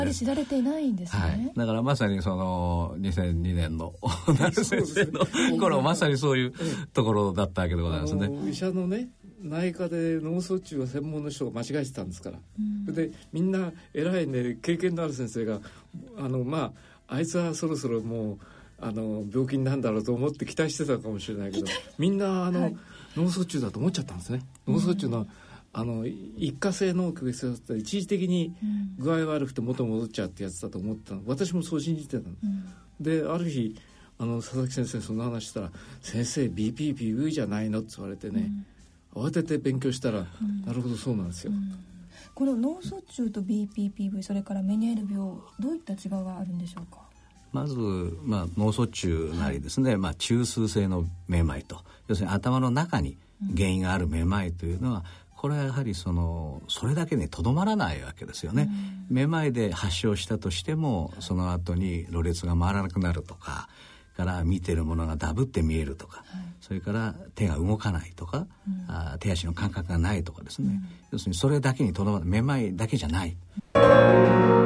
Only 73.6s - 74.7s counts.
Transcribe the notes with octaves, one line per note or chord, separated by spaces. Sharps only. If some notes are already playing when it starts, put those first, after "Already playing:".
A#1 C#5
C5
A#2 C#5
F#3
F#3
A#3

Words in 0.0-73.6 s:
あまり知られていないんですね。はい。だからまさにその2002年の なる先生の頃、まさにそういうところだったわけでございますね。医者のね内科で脳卒中を専門の人が間違えてたんですから。うん、でみんな偉いね経験のある先生があのまああいつはそろそろもうあの病気になるんだろうと思って期待してたかもしれないけどみんなあの、はい、脳卒中だと思っちゃったんですね。脳卒中の、うんあの一過性脳血腫だったら一時的に具合が悪くて元戻っちゃうってやつだと思ったの。私もそう信じてたの、うん、である日 あの佐々木先生その話したら「先生 BPPV じゃないの?」って言われてね、うん、慌てて勉強したら、うん、なるほどそうなんですよ、この脳卒中と BPPV それからメニエール病どういった違いがあるんでしょうか？まず、まあ、脳卒中なりですね、はい、まあ、中枢性のめまいと。要するに頭の中に原因があるめまいというのは、これはやはりそのそれだけにとどまらないわけですよね。めまいで発症したとしてもその後にろれつが回らなくなるとかから見てるものがダブって見えるとか、はい、それから手が動かないとか、うん、あ手足の感覚がないとかですね、うん、要するにそれだけにとどまるめまいだけじゃない。